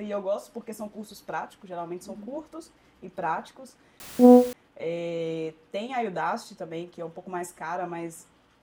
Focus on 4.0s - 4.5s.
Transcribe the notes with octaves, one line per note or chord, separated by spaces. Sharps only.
B3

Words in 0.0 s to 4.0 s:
E eu gosto porque são cursos práticos, geralmente são uhum. curtos e práticos.